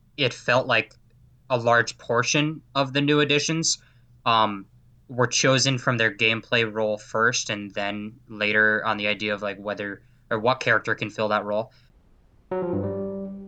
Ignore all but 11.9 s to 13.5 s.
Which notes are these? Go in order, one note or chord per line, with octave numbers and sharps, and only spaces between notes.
F#3
F3
G2
G3